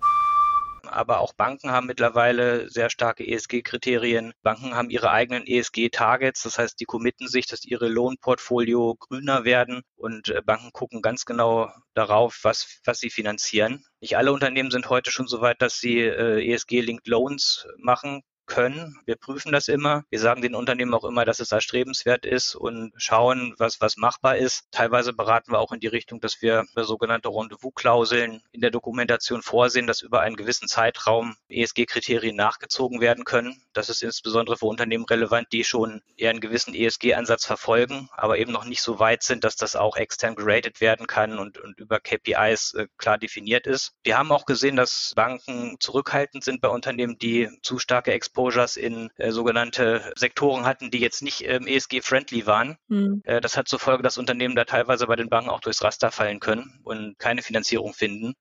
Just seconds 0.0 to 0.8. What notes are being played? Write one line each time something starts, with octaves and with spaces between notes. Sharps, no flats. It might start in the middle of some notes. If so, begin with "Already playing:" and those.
D6